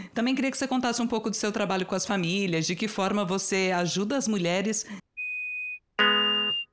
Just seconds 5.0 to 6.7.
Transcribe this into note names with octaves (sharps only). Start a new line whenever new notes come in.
D#7
G#3 B3 F7